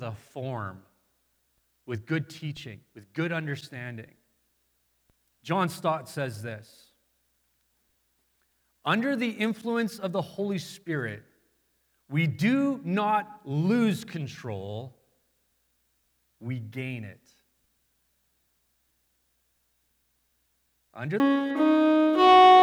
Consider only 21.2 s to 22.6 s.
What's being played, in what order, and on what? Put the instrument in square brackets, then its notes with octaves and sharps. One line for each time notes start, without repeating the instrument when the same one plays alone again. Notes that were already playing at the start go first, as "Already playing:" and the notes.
Already playing: [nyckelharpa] C#4
D#4
F#4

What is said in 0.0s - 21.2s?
a form, with good teaching, with good understanding. John Stott says this Under the influence of the Holy Spirit, we do not lose control, we gain it. Under